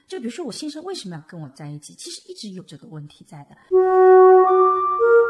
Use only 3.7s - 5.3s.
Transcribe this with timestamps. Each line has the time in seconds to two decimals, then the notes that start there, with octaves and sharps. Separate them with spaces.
3.71 F#4
4.46 D6
5.00 A#4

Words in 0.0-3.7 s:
就比如说我先生为什么要跟我在一起？其实一直有这个问题在的。